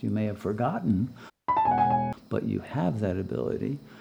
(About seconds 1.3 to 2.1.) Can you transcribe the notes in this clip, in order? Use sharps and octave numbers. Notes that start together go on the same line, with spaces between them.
B5
A5
E1 G#5
F#5
G#5
E1
G#5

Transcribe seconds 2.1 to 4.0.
but you have that ability,